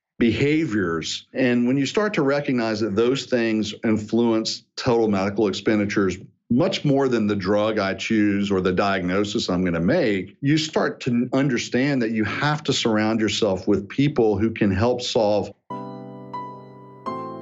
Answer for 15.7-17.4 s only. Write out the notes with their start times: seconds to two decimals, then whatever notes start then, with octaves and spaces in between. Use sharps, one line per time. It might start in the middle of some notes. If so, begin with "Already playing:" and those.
Already playing: C3 G3 B3 D4 B5
16.33 B5
17.06 A2 E3 A3 C4 F#4 C6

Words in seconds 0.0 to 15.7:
behaviors. And when you start to recognize that those things influence total medical expenditures much more than the drug I choose or the diagnosis I'm going to make, you start to understand that you have to surround yourself with people who can help solve